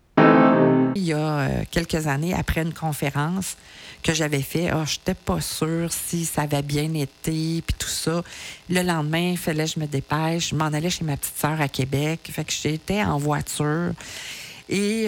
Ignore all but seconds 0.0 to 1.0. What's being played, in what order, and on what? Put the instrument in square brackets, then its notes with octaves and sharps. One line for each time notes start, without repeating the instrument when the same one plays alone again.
[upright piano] E3 A3 C4 D#4
C3